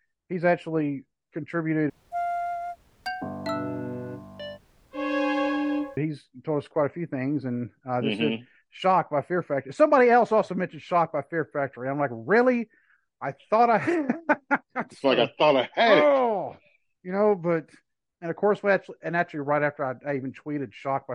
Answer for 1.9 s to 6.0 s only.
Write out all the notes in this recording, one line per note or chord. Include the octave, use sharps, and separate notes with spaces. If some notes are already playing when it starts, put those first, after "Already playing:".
F5
F#5 G6 F7
G1
B2 D4 E5 E6
D5
D4 C5 C#5 G#5